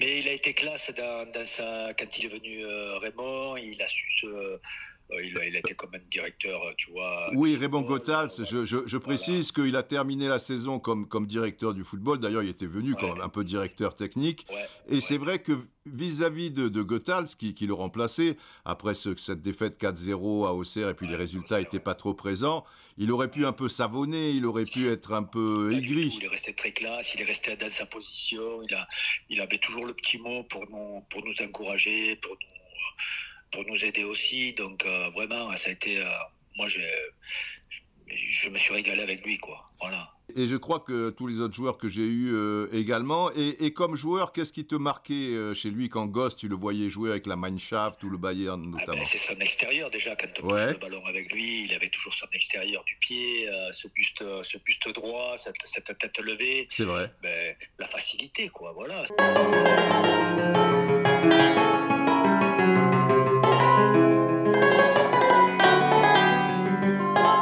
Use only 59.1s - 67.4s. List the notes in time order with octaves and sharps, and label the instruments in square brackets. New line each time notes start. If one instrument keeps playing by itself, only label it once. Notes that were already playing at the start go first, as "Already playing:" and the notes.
Already playing: [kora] G#3
[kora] G2 [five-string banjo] C#5
[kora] G#3 [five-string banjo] D5
[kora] F3 [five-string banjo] C#5
[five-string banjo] C5
[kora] G#3
[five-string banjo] A#4
[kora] G#2 [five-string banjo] A4
[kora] F3 [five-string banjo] A#4
[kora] F3
F3
[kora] C#3 [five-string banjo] A4
[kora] C#3
C#3
[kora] C#3 [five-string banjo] G#4
[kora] E3
[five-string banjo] G4
[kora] C#3 [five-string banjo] G#4
[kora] C#4 [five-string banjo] A4
[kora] C#4
C#4
[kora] E4 [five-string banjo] A#4
[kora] G3
C#4
F#3
C3
C3
C3
C3
[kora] C3 [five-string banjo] A4
[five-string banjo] A#4
[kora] C4 [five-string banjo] B4
[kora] G#3
E3
C4
E3
G#3
[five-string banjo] C5
[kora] F#3 [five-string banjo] C#5
[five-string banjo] C5
[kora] B3 [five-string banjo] C#5
[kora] C#3 [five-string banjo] D5
[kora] C#3 [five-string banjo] B4
[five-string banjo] C5
[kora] F#3 [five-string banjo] B4
[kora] B3
[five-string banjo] G4
[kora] D3 [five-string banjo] F#4
[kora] B3
[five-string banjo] A4
[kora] B3
[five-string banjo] G#4
[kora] F#3 [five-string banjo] G4
[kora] B3
F#3
G3
G3
F4
[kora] F4 [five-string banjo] G#4
[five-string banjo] A4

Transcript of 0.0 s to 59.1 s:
Mais il a été classe dans, quand il est venu euh, Raymond, il a su se, il, a, il a été comme un directeur, tu vois. Oui, Raymond Gothals, je, je, je précise qu'il a terminé la saison comme, comme directeur du football. D'ailleurs, il était venu Ouais. comme un peu directeur technique. Ouais, Et ouais. c'est vrai que vis-à-vis de, de qui, qui le remplaçait, après ce- cette défaite 4-0 à Auxerre, et puis les résultats n'étaient pas trop présents, il aurait pu un peu savonner, il aurait pu être un peu tout, aigri. Il est resté très classe, il est resté dans sa position, il, a, il avait toujours le petit mot pour nous, pour nous encourager, pour nous, pour nous aider aussi. Donc euh, vraiment, ça a été. euh, moi, je me suis régalé avec lui, quoi. Voilà. Et je crois que tous les autres joueurs que j'ai eus euh, également. Et, et comme joueur, qu'est-ce qui te marquait euh, chez lui quand gosse, tu le voyais jouer avec la Mannschaft ou le Bayern Ah notamment? ben, c'est son extérieur déjà quand on Ouais. le ballon avec lui, il avait toujours son extérieur du pied, euh, ce buste, ce buste droit, cette, cette tête levée. C'est vrai. ben, la facilité, quoi. Voilà.